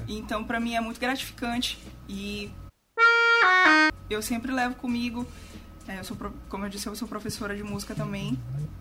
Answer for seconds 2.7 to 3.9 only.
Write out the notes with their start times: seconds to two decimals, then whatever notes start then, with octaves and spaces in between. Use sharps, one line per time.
2.99 A#4
3.43 F#4
3.65 D#4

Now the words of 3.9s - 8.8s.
eu sempre levo comigo. É, eu sou, como eu disse, eu sou professora de música também.